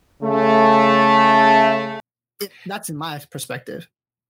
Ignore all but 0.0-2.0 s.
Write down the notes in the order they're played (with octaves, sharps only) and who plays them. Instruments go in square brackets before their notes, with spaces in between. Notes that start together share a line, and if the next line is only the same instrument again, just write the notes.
[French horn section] C#3 A3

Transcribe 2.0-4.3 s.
It, that's in my perspective.